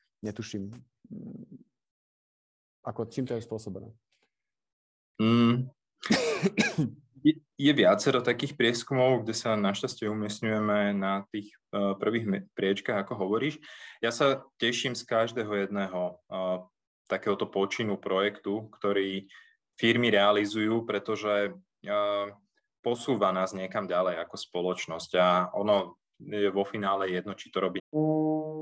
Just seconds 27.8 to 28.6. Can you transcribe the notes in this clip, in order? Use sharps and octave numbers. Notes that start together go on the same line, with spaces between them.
D#3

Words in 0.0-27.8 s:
netuším, ako, čím to je spôsobené? Mm, je, viacero takých prieskumov, kde sa našťastie umiestňujeme na tých uh, prvých priečkách, ako hovoríš. Ja sa teším z každého jedného uh, takéhoto počinu projektu, ktorý firmy realizujú, pretože uh, posúva nás niekam ďalej ako spoločnosť a ono je vo finále jedno, či to robí